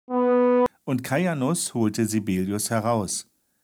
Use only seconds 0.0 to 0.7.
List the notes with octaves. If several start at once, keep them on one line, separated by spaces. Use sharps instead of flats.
B3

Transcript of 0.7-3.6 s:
und Kajanus holte Sibelius heraus.